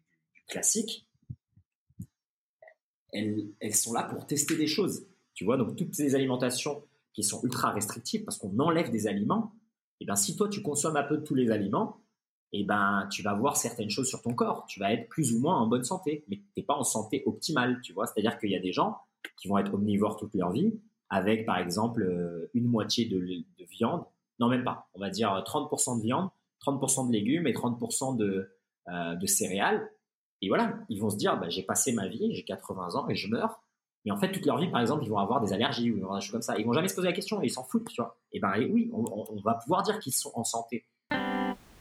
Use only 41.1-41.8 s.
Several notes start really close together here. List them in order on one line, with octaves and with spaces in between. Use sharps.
D4 C4 G3 B3